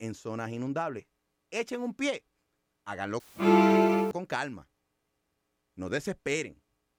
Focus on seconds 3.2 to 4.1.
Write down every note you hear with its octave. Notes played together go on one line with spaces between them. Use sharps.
G3 E4 F4 G4 A4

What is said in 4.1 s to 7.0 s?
con calma, no desesperen,